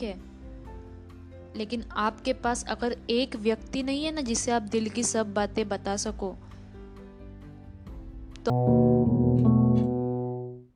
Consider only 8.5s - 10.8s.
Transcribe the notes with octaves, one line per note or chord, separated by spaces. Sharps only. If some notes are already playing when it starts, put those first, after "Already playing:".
Already playing: B2
D#2
E1 B2
A3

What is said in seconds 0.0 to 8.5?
है। लेकिन आपके पास अगर एक व्यक्ति नहीं है ना जिसे आप दिल की सब बातें बता सको तो